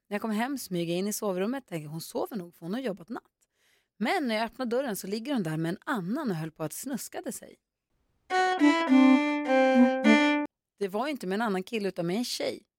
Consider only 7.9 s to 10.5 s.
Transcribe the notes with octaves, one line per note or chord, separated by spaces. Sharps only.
F#4
D4 E4
C4 D4
C4
B3
A3 D4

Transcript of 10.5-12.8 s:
Det var inte med en annan kille utan med en tjej.